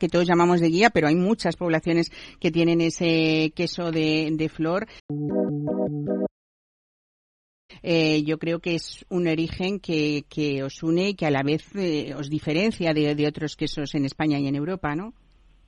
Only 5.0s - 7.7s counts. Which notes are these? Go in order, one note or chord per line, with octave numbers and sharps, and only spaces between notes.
D3
G3 B3 D#4
D3
G3 B3 D#4
D3
G3 B3 D#4